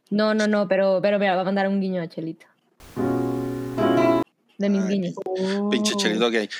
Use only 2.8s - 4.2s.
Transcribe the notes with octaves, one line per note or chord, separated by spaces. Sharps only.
B2 G#3 C#4 F4
B2 G#3 C#4 E4 F4
E4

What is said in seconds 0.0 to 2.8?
no, no, no, pero, pero mira, va a mandar un guiño a Chelito.